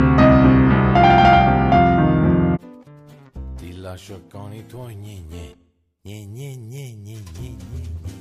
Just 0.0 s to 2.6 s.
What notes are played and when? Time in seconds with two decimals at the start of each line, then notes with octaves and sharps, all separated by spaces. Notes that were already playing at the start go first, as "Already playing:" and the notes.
Already playing: D2 C3
0.18 C2 D#5
0.44 C3
0.70 C2
0.95 F3 F5
1.04 G5
1.10 F5
1.18 G5
1.21 C2 F5
1.33 G5
1.40 F5
1.47 C3
1.72 F2 F5
1.98 D#3
2.24 F2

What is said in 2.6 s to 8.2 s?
ti lascio con i tuoi gne gne. Gne gne gne gne gne gne